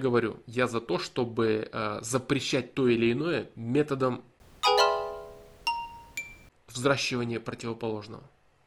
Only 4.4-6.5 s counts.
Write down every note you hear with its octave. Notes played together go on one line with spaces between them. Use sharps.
G#4 B4 G5 G#5 B5 D#6
D5 E5 B5 C6 F6 E7
A#5
D7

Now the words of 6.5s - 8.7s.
взращивания противоположного.